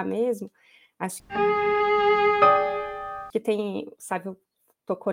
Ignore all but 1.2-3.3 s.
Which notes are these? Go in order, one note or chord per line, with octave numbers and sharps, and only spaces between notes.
G#4
D5 G5 D#6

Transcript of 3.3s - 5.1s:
que tem, sabe, tocou